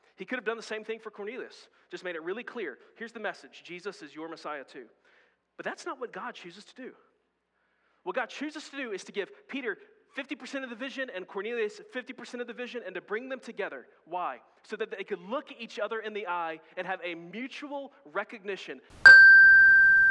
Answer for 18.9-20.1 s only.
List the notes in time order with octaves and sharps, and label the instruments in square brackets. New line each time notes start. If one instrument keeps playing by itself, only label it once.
[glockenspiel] G6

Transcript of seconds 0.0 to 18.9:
He could have done the same thing for Cornelius, just made it really clear. Here's the message Jesus is your Messiah too. But that's not what God chooses to do. What God chooses to do is to give Peter 50% of the vision and Cornelius 50% of the vision and to bring them together. Why? So that they could look each other in the eye and have a mutual recognition